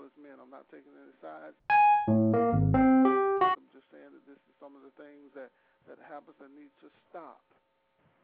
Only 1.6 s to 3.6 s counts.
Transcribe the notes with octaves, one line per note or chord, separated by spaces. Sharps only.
G#5
A2
A#3
G#1
C4
G4
F#4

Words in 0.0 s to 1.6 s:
as men. I'm not taking any sides.